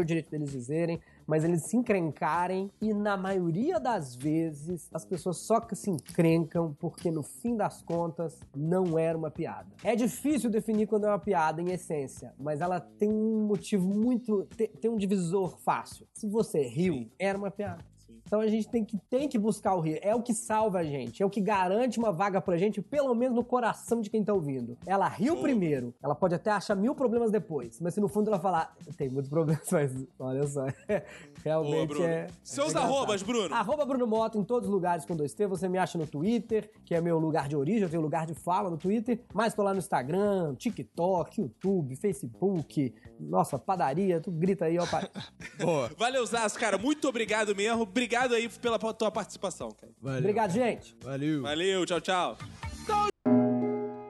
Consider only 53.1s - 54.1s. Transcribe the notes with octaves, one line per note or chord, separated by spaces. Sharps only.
B2 G#4
G#4